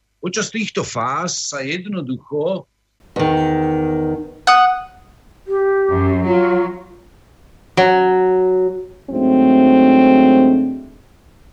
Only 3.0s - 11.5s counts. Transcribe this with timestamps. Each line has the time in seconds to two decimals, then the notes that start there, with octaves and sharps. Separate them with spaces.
3.16 E2 D#3
4.47 F#5 D#6
5.47 G4
5.90 F#2
6.25 F#3 F4
7.77 F#3
9.10 G#2 F#3 A3 C4 D4